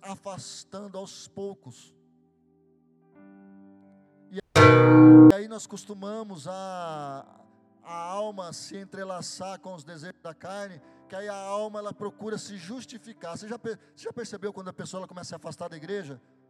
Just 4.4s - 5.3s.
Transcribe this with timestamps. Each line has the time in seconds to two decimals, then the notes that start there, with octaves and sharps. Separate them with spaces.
4.56 B2 D#3